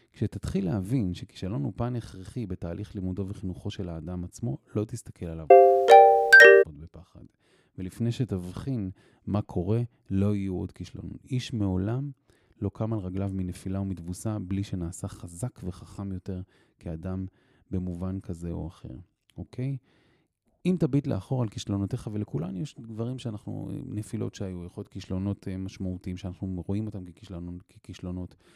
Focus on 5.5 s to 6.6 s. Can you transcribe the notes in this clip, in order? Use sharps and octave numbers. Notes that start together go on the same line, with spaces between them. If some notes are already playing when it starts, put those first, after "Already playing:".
Already playing: G4 C5 F5
A#4 D5 G5
G6
G4 A#4 D5 A#6